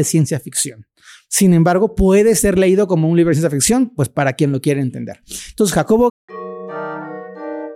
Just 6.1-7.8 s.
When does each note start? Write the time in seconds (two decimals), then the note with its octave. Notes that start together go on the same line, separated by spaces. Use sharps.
6.29 F#3 F#4 A4 A#4 D#5 C#6
6.68 D#3 D#4 G4 D5 E5 A5 F6
7.01 F#4 B4 A#6
7.35 D4 D#4 G4 A#4 D5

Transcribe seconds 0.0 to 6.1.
ciencia ficción. Sin embargo, puede ser leído como un libro de ciencia ficción, pues para quien lo quiere entender. Entonces, Jacobo